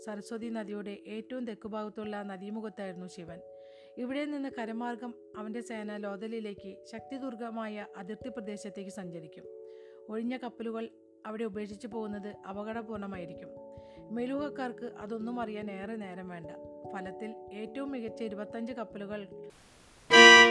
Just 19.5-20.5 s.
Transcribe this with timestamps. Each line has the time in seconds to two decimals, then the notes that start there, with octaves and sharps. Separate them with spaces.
20.11 A#3 F4 G4 A#4 B5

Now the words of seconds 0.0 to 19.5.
സരസ്വതി നദിയുടെ ഏറ്റവും തെക്കുഭാഗത്തുള്ള നദീമുഖത്തായിരുന്നു ശിവൻ. ഇവിടെ നിന്ന് കരമാർഗം അവന്റെ സേന ലോതലിലേക്ക് ശക്തിദുർഗമായ അതിർത്തി പ്രദേശത്തേക്ക് സഞ്ചരിക്കും. ഒഴിഞ്ഞ കപ്പലുകൾ അവിടെ ഉപേക്ഷിച്ച് പോകുന്നത് അപകടപൂർണമായിരിക്കും. മെലൂഹക്കാർക്ക് അതൊന്നും അറിയാൻ ഏറെ നേരം വേണ്ട. ഫലത്തിൽ ഏറ്റവും മികച്ച ഇരുപത്തഞ്ച് കപ്പലുകൾ